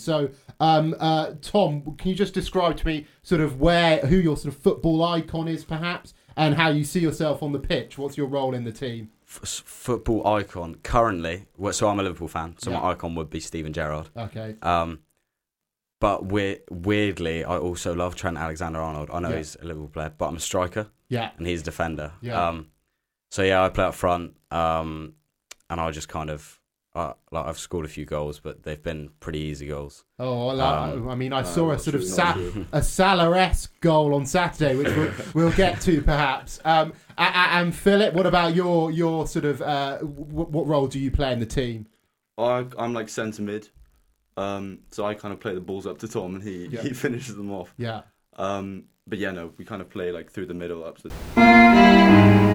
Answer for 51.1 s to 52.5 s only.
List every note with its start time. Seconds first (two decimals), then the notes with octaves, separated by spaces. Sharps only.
51.37 A#3 F4
51.72 G3 E4
52.08 G#2 G#3